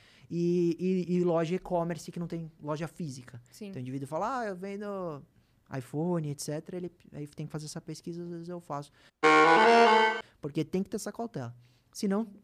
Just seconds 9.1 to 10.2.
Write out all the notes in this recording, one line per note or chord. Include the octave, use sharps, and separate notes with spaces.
D#3
E3
A3
A#3
A3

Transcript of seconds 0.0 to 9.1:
E, e, e loja e-commerce que não tem loja física. Sim. Então o indivíduo fala, ah, eu vendo iPhone, etc. Ele aí tem que fazer essa pesquisa, às vezes eu faço.